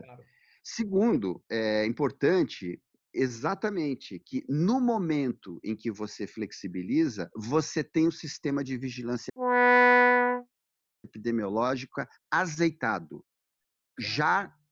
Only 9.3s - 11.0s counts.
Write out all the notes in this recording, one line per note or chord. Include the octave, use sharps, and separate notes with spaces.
B3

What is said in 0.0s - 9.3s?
Claro. Segundo, é importante exatamente que no momento em que você flexibiliza, você tem o um sistema de vigilância